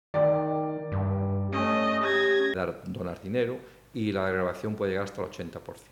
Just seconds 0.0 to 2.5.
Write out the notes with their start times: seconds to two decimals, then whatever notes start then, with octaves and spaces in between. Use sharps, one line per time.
0.14 D#3 D5 G5
0.92 G2
1.53 A3 C#4 D#5
2.04 G4 G#6 A#6